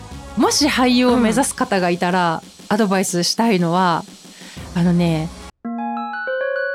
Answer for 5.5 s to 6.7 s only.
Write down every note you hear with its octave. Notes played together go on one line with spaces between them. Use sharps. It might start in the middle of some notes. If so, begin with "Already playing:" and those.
A#3
G#5
E6
F#6
C5
C#5
F#6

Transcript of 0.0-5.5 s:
もし俳優を目指す方がいたら、アドバイスしたいのはあのね